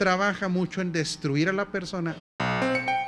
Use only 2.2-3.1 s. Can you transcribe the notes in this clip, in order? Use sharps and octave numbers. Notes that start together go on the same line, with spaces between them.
B1
C4
C#7
G5